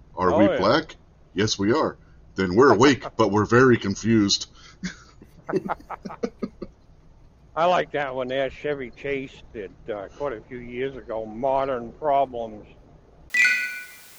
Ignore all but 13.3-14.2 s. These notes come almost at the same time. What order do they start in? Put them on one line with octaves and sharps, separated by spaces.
B6 D#7 D7 C7 F#6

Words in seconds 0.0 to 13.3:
Are oh, we yeah. black? Yes, we are. Then we're awake, but we're very confused. I like that one there. Chevy Chase did uh, quite a few years ago. Modern Problems.